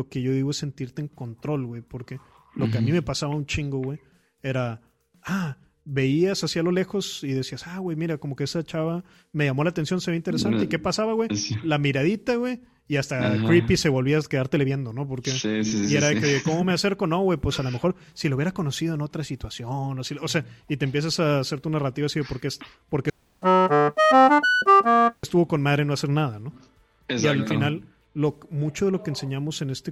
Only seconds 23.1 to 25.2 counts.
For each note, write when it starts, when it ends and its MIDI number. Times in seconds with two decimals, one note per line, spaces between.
23.44 23.66 54
23.70 23.88 50
23.98 24.11 75
24.12 24.27 60
24.29 24.38 62
24.43 24.61 90
24.67 24.79 67
24.85 25.07 58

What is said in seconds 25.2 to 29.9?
estuvo con madre no hacer nada, ¿no? Y al Exacto. final, lo, mucho de lo que enseñamos en este